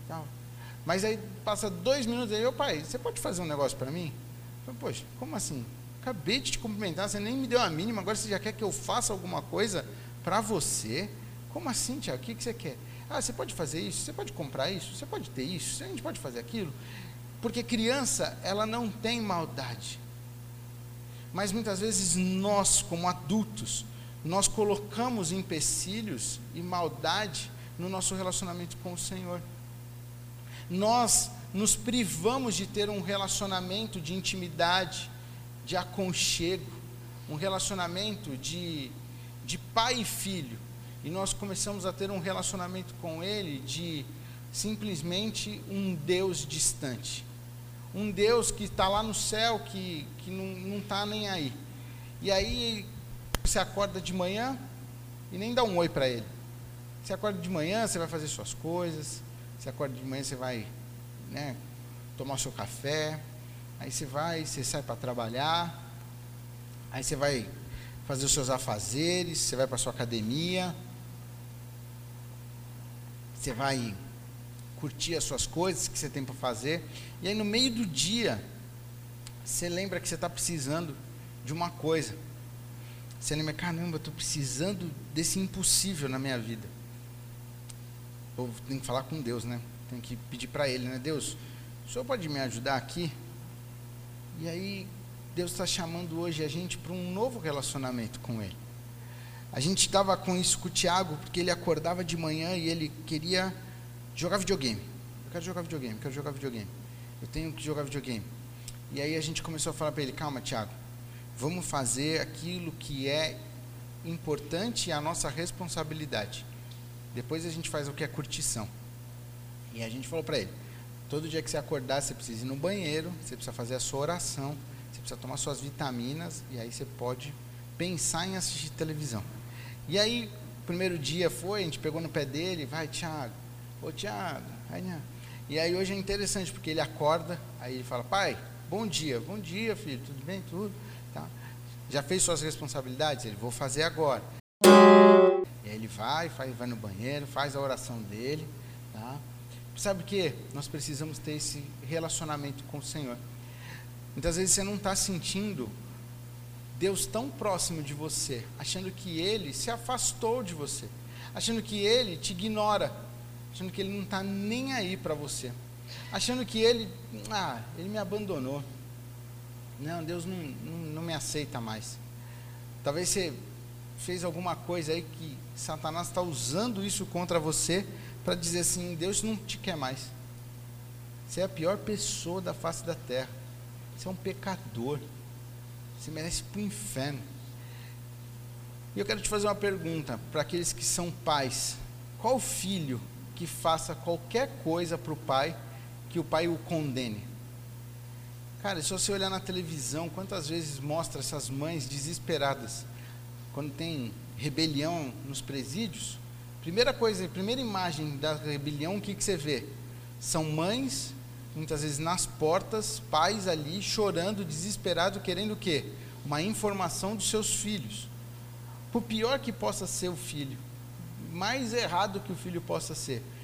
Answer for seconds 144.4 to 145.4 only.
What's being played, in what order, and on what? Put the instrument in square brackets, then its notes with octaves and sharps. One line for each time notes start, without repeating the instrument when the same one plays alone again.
[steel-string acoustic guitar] F#3 G4 [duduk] G#3